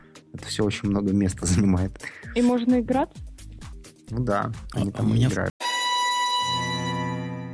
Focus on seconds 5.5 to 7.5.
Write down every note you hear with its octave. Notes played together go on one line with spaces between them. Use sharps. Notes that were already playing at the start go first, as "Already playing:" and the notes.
B5
F2 B2